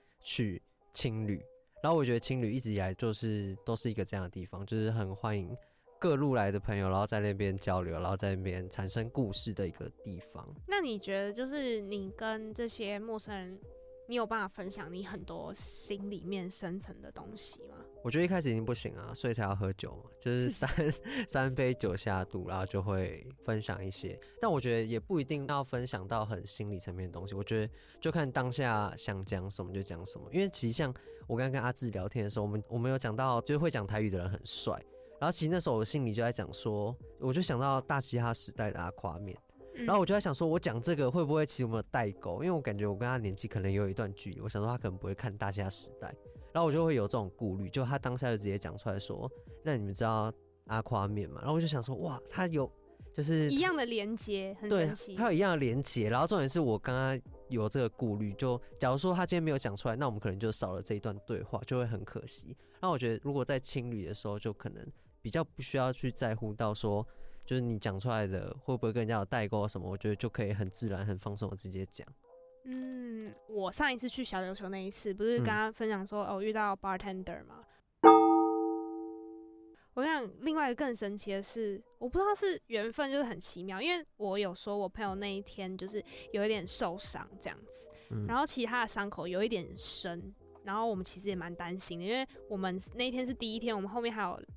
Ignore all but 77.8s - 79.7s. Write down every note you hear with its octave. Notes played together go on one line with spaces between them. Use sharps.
E4 A4 G5 A#5 D#6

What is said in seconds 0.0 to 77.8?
去青旅。然后我觉得青旅一直以来就是都是一个这样的地方，就是很欢迎各路来的朋友，然后在那边交流，然后在那边产生故事的一个地方。那你觉得，就是你跟这些陌生人，你有办法分享你很多心里面深层的东西吗？我觉得一开始已经不行啊，所以才要喝酒嘛，就是 三三杯酒下肚，然后就会分享一些。但我觉得也不一定要分享到很心理层面的东西，我觉得就看当下想讲什么就讲什么。因为其实像我刚刚跟阿志聊天的时候，我们我们有讲到，就是会讲台语的人很帅。然后其实那时候我心里就在讲说，我就想到大嘻哈时代的阿夸面。然后我就在想说，我讲这个会不会其实有没有代沟？因为我感觉我跟他年纪可能有一段距离，我想说他可能不会看《大虾时代》，然后我就会有这种顾虑。就他当下就直接讲出来说：“那你们知道阿夸面吗？”然后我就想说：“哇，他有就是一样的连接，很神奇。”他有一样的连接。然后重点是我刚刚有这个顾虑，就假如说他今天没有讲出来，那我们可能就少了这一段对话，就会很可惜。那我觉得如果在青旅的时候，就可能比较不需要去在乎到说。就是你讲出来的会不会跟人家有代沟什么？我觉得就可以很自然、很放松的直接讲。嗯，我上一次去小琉球那一次，不是跟他分享说、嗯、哦遇到 bartender 吗？